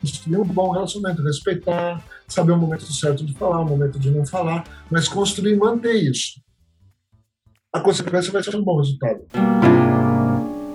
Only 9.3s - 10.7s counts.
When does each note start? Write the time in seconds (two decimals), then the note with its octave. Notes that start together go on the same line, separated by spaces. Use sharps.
9.34 B2 G3 A#3
9.62 C2 G#2 C3 C#4 D4 E4 F4 G#4